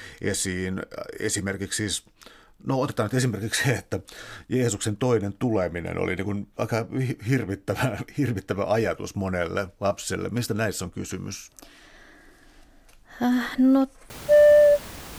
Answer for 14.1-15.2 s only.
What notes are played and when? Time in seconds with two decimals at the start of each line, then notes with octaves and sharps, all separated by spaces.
14.29 D5